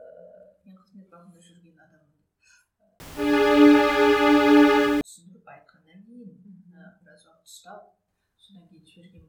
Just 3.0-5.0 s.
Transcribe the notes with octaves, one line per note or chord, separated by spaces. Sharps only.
D4 G#4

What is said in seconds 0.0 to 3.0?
мен қызмет бабында жүрген адаммын деп